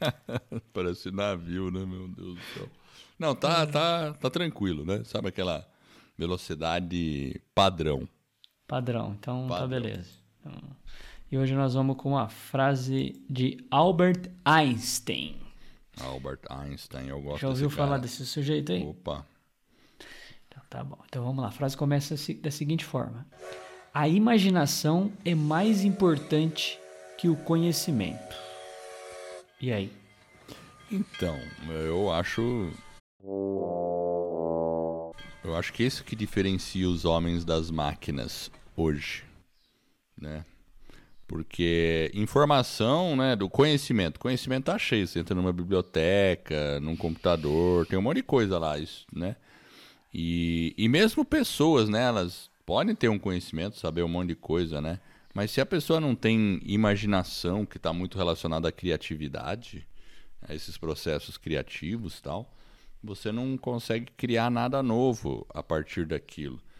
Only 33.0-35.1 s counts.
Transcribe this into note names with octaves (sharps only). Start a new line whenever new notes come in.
G2
F2
E2